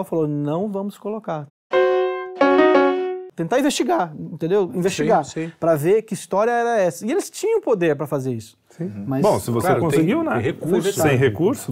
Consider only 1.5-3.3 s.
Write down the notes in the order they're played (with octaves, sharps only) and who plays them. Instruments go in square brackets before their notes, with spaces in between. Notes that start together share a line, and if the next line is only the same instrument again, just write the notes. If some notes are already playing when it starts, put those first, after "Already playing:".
[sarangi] F#4 [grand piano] C5
[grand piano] C#4 [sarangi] F#4
[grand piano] D#4
C#4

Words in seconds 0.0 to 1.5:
falou, não vamos colocar.